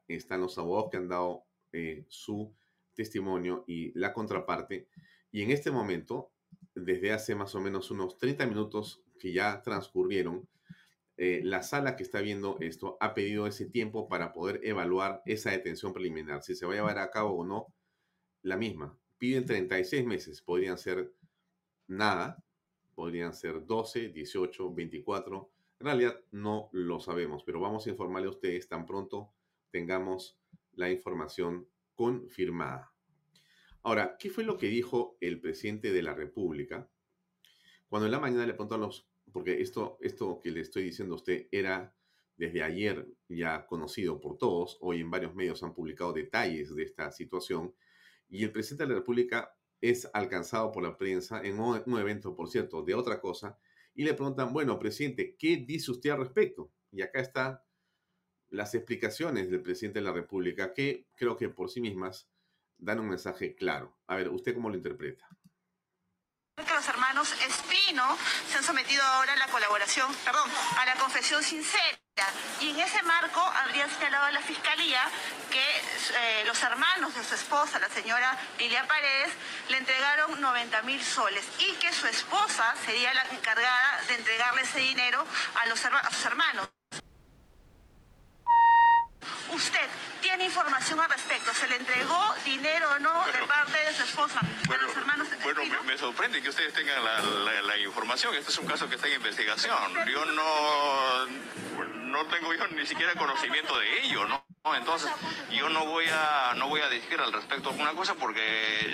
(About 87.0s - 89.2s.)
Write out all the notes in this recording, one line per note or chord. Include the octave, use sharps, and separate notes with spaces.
A#5